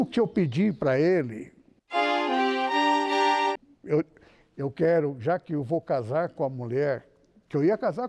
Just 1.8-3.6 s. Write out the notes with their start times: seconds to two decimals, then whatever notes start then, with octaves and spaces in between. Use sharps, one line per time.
1.92 D4 F4 G#4 F5
2.30 C4 G4 G5
2.69 D4 G4 A#5
3.09 D4 G4 A#5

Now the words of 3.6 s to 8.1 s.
eu, eu quero, já que eu vou casar com a mulher, que eu ia casar